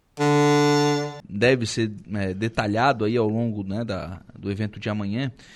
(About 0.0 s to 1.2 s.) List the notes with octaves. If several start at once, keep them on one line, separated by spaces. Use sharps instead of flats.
D3